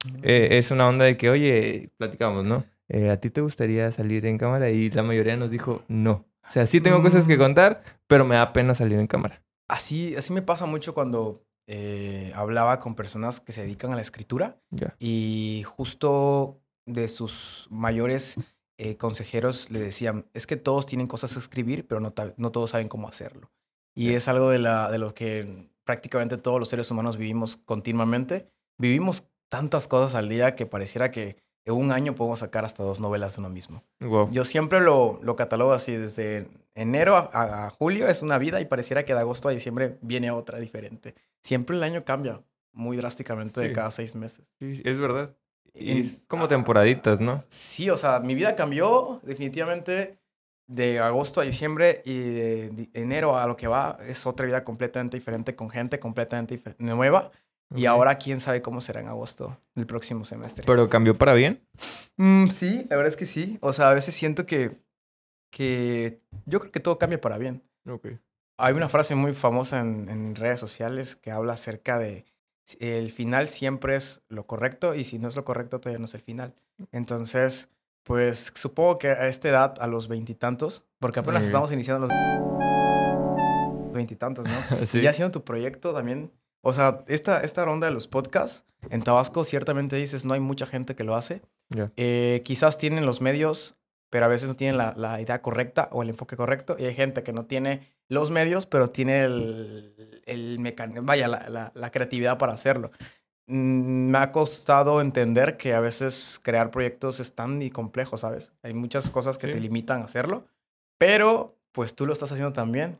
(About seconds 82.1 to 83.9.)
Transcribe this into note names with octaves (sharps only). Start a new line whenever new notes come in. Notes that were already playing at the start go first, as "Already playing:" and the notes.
Already playing: D3 F#3 A3 C#4 G5
G#5
A5